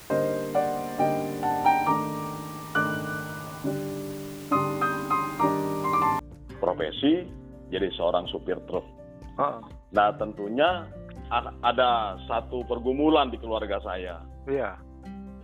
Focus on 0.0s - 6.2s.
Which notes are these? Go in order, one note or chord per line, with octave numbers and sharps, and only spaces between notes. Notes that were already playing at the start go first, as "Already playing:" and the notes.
D3 G3 A#3 D#4 C5 D#5
D5 F#5
D3 G3 A#3 D#4 D#5 G5
F#5 A5
G5 A#5
D#3 A3 D4 A#5 D6
D#3 A3 D4 D6 F#6
D3 G3 D4
D3 G3 D4 C6 D#6
D#6 G6
C6 D#6
D#3 G3 D4 A#5 D6
C6
D6
A5 C6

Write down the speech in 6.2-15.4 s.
profesi jadi seorang supir truk. Oh, Nah, tentunya ada satu pergumulan di keluarga saya. iya.